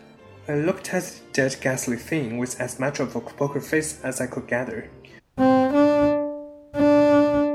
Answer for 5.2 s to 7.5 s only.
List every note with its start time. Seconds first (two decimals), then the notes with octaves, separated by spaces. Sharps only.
5.39 C4
5.74 D4
6.77 D4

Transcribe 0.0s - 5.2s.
I looked at the dead ghastly thing with as much of a poker face as I could gather.